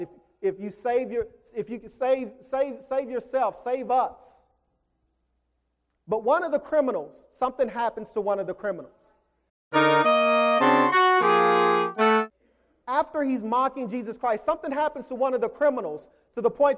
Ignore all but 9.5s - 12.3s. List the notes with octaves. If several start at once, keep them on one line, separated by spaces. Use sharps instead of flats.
D3 D#4 A#4
A#3 D#5
C#3 C4 D4 F#4 A5 C6
F#4
F3 A#3 F4 G4 G#4
A3 A4 F#5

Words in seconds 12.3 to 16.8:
After he's mocking Jesus Christ, something happens to one of the criminals to the point